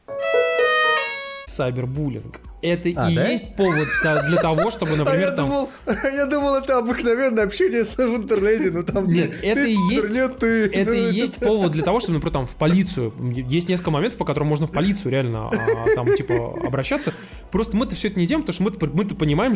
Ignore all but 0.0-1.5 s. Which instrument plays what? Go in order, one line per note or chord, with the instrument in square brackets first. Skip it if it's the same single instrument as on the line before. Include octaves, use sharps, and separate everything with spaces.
[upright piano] C#5
[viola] E5
[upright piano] B4
[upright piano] B4 [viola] D#5
[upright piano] A#4
[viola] C#5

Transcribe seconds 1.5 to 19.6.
сайбербуллинг. это А, и да? есть повод для того, чтобы, А я например, там... думал, я думал, это обыкновенное общение с- в интернете, ну там Нет, ты- это ты и есть- интернет, ты- Это ну, и есть повод для того, чтобы, например, там в полицию. Есть несколько моментов, по которым можно в полицию реально а, там, типа, обращаться. Просто мы-то все это не делаем, потому что мы-то, мы-то понимаем,